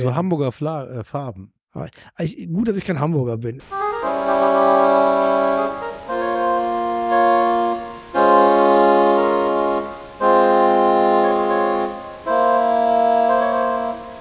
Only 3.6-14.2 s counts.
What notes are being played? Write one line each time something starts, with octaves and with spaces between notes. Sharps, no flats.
G4
G#4
A#4
G3 C#4 E4 C5
G4
G4
G4
G#4
A#4
A#3 F4 C5
C#5
C5
C#5
G#3 C#4 F4 C5
A#4
G#3 C4 F4 C5
C#5
C#5
A#3 E4 C5
C5
C#5
C5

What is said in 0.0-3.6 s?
so Hamburger Fla äh, Farben. Ich, gut, dass ich kein Hamburger bin.